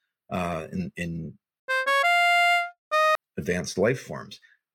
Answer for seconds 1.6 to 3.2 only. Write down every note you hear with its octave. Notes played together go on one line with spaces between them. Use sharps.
C5
C#5
F5
D#5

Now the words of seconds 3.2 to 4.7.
advanced life forms.